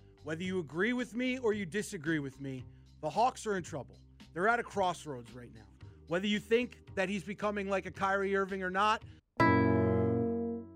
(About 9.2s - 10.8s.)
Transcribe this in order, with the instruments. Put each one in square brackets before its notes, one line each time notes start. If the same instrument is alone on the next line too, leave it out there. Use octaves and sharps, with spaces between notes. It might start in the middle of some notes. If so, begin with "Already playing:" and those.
[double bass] F#2 [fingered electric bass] A#2 C#4 [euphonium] A#3 [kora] E4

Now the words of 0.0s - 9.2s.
Whether you agree with me or you disagree with me, the Hawks are in trouble. They're at a crossroads right now. Whether you think that he's becoming like a Kyrie Irving or not,